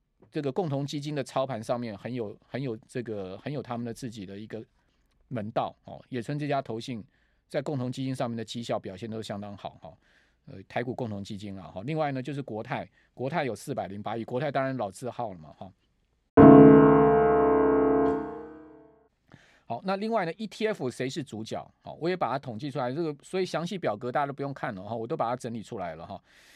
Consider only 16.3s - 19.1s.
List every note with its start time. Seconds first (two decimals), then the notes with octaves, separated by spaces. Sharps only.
16.37 C#2 D#3 A3